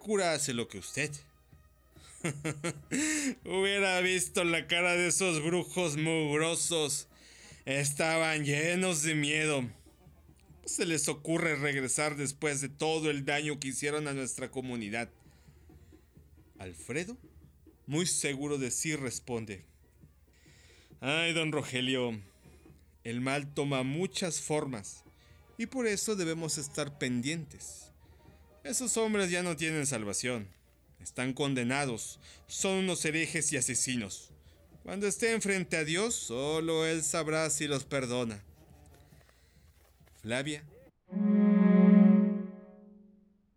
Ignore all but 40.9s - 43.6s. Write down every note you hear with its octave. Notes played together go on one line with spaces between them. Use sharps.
F#3 G#3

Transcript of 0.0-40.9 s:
cura hace lo que usted. Hubiera visto la cara de esos brujos mugrosos. Estaban llenos de miedo. ¿Cómo se les ocurre regresar después de todo el daño que hicieron a nuestra comunidad? Alfredo, muy seguro de sí, responde. Ay, don Rogelio, el mal toma muchas formas y por eso debemos estar pendientes. Esos hombres ya no tienen salvación. Están condenados, son unos herejes y asesinos. Cuando estén frente a Dios, solo Él sabrá si los perdona. Flavia,